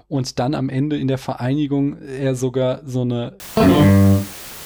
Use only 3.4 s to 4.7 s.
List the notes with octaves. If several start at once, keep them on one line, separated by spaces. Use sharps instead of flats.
A3
F#2
F3
D3
G2